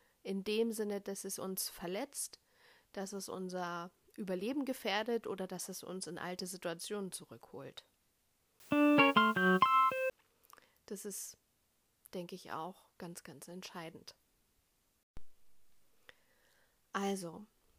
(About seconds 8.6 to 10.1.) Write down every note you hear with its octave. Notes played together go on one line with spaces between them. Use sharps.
D4
C#4 A#4 C#5
A3 C6 F6
F#3 G6
C6 E6
C5